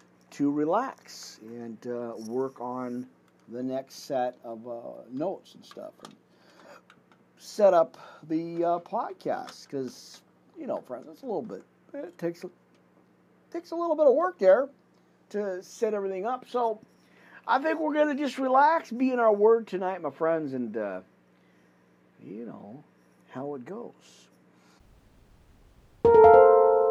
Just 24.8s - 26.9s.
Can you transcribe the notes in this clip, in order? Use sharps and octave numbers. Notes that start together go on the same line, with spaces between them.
A#4
A4
F5
C5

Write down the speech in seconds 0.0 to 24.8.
to relax and uh, work on the next set of uh, notes and stuff and set up the uh, podcast because you know, friends, it's a little bit it takes a, takes a little bit of work there to set everything up. So I think we're going to just relax, be in our word tonight, my friends, and, uh, you know, how it goes.